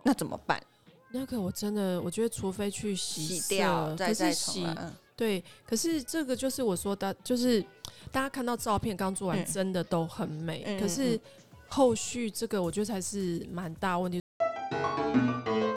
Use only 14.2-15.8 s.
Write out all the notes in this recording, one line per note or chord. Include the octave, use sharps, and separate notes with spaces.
E5
G5
F#1
C#6
D2
B2
D6
A2
C5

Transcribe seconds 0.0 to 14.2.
那怎么办？那个我真的，我觉得除非去洗，洗掉，再再洗，对，可是这个就是我说的，就是大家看到照片刚做完，真的都很美。嗯、可是后续这个，我觉得才是蛮大问题。